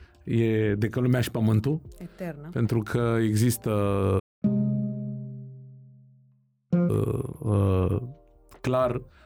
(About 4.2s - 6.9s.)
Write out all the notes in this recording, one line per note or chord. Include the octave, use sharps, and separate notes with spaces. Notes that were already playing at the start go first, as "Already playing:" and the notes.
C3 G#3
F3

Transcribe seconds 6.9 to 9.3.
uh, clar